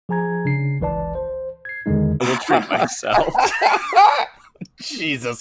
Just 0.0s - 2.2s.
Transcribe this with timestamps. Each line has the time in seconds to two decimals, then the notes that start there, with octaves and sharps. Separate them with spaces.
0.09 F3 G#4 G#5 A#5 G#6
0.45 C#3 D4 C7
0.80 G1 C#2 E3 B4 D5 A5
1.15 C5
1.65 G#6 C7
1.86 E2 D3 D#3 G#3 D#4